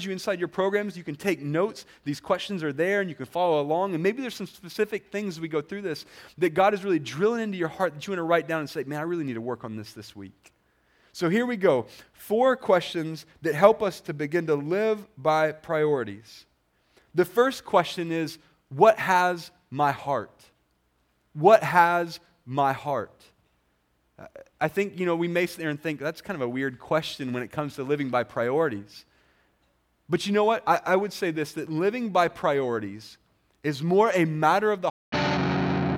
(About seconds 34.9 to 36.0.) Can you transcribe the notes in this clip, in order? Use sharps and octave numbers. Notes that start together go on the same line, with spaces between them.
E2 C#3 F#3 D4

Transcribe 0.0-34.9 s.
you inside your programs, you can take notes. These questions are there and you can follow along. And maybe there's some specific things as we go through this that God is really drilling into your heart that you want to write down and say, man, I really need to work on this this week. So here we go. Four questions that help us to begin to live by priorities. The first question is, what has my heart? What has my heart? I think, you know, we may sit there and think that's kind of a weird question when it comes to living by priorities. But you know what? I, I, would say this that living by priorities is more a matter of the